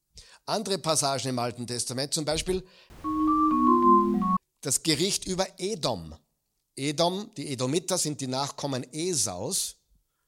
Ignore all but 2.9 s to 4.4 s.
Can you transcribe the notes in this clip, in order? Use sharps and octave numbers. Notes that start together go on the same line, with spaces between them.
D#4 C#6
D#4
D6
D#4
B3 C#6
F4 C6
G#3 C6
B3
F#3
C#6